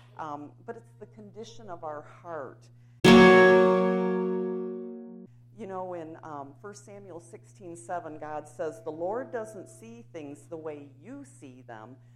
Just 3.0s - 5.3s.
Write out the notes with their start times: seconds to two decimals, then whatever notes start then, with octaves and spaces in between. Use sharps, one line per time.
3.04 F#3 A#3 C#5